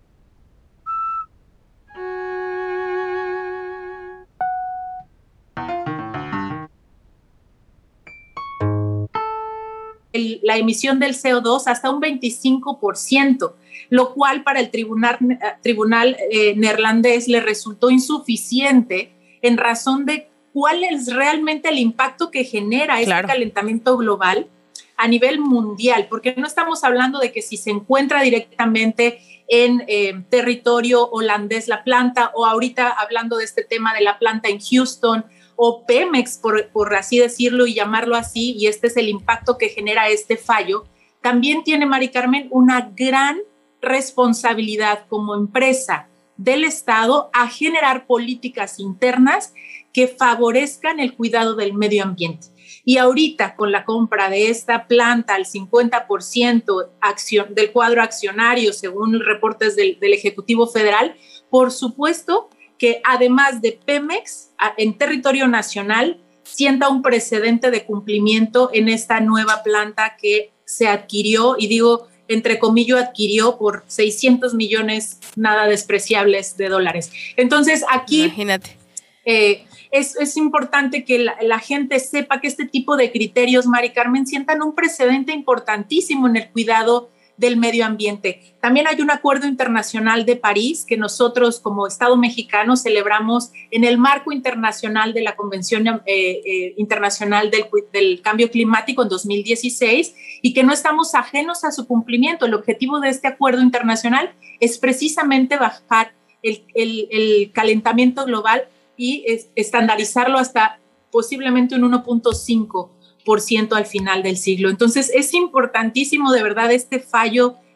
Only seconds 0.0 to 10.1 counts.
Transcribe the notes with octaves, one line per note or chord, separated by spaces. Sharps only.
E6
F#4 G#5
F#5
E2
F4
D#3
A2
D2
G2
D#3
D7
C#6
G#2
A4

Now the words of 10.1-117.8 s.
la emisión del CO2 hasta un 25%, lo cual para el tribunal, tribunal eh, neerlandés le resultó insuficiente en razón de cuál es realmente el impacto que genera este calentamiento global a nivel mundial, porque no estamos hablando de que si se encuentra directamente en eh, territorio holandés la planta, o ahorita hablando de este tema de la planta en Houston, o Pemex, por, por así decirlo y llamarlo así, y este es el impacto que genera este fallo, también tiene Mari Carmen una gran responsabilidad como empresa del Estado a generar políticas internas que favorezcan el cuidado del medio ambiente. Y ahorita con la compra de esta planta al 50% acción, del cuadro accionario, según reportes del, del Ejecutivo Federal, por supuesto que además de Pemex, en territorio nacional, sienta un precedente de cumplimiento en esta nueva planta que se adquirió, y digo, entre comillas, adquirió por 600 millones nada despreciables de dólares. Entonces, aquí... Imagínate. Eh, es, importante que la, gente sepa que este tipo de criterios, Mari Carmen, sientan un precedente importantísimo en el cuidado del medio ambiente. También hay un acuerdo internacional de París que nosotros como Estado mexicano celebramos en el marco internacional de la Convención eh, eh, Internacional del, del, Cambio Climático en 2016 y que no estamos ajenos a su cumplimiento. El objetivo de este acuerdo internacional es precisamente bajar el, calentamiento global y estandarizarlo hasta posiblemente un 1.5 al final del siglo. Entonces, es importantísimo de verdad este fallo